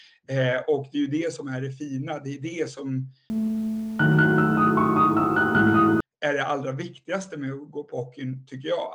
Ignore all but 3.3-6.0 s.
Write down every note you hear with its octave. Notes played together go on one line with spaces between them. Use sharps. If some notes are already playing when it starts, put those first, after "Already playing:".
Already playing: A3
D#3 F#3 A3 F#6
F#6
E6
D#6
C#6
D#6
E6
F#6
A2 E3 G#3 F#6
D#6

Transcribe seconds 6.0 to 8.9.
är det allra viktigaste med att gå på hockeyn, tycker jag.